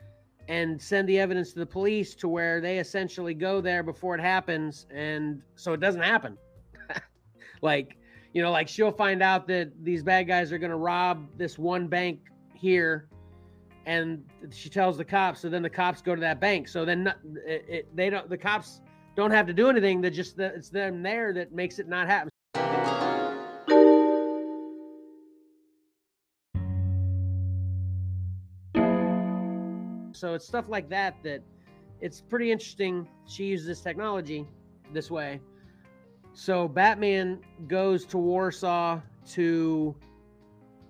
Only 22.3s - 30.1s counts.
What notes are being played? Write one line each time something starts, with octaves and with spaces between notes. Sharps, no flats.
C3 E3 A#3 E4 G4
D4 F#4 B4
C#4 G#4 A#5
D#4 F4 F#4
D#4 F#4 G4 A#4 D5 A5
F#2 F#3
F#3 A#3 E4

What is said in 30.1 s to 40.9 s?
So it's stuff like that that it's pretty interesting she uses this technology this way so batman goes to warsaw to